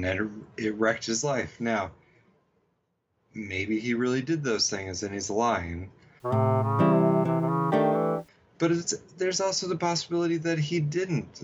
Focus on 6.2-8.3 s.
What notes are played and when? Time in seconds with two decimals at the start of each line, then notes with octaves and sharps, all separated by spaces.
6.24 B2
6.32 A2 C3
6.63 C#3
6.79 E3 G3 C4 E4
6.95 C3
7.25 C3 E3
7.41 C3
7.49 C#3
7.72 D#3 A3 D4 G4
7.95 E3